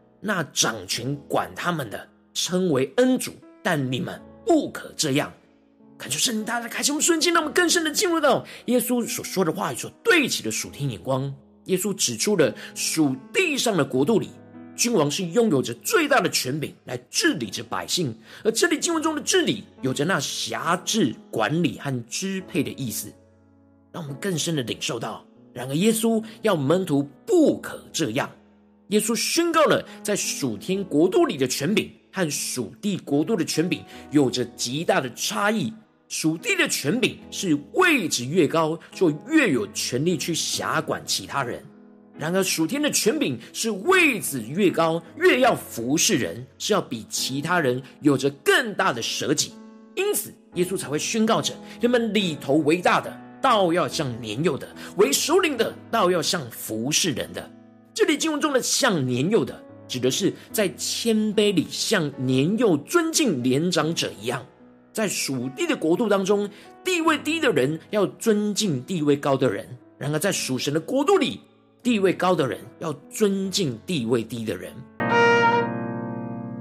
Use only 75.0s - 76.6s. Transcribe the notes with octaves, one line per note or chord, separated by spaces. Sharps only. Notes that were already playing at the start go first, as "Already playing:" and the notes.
Already playing: C2 A#2 F3 A#3 D#4
A#4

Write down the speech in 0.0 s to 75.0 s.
那掌权管他们的称为恩主。但你们不可这样。”感觉圣灵大大开启我们瞬间，让我们更深的进入到耶稣所说的话语所对齐的属天眼光。耶稣指出了属地上的国度里，君王是拥有着最大的权柄来治理着百姓，而这里经文中的治理，有着那辖制、管理和支配的意思。让我们更深的领受到，然而耶稣要门徒不可这样。耶稣宣告了，在属天国度里的权柄和属地国度的权柄有着极大的差异。属地的权柄是位置越高，就越有权力去辖管其他人；然而属天的权柄是位置越高，越要服侍人，是要比其他人有着更大的舍己。因此，耶稣才会宣告着：人们里头为大的。倒要像年幼的，为首领的；倒要像服侍人的。这里经文中的“像年幼的”，指的是在谦卑里像年幼尊敬年长者一样。在属地的国度当中，地位低的人要尊敬地位高的人；然而在属神的国度里，地位高的人要尊敬地位低的人。